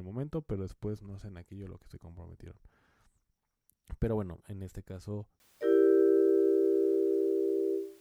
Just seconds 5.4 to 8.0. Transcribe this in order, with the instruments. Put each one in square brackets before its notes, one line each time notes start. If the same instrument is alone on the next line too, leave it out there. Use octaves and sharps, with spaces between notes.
[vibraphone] E4 G4 A#4 D5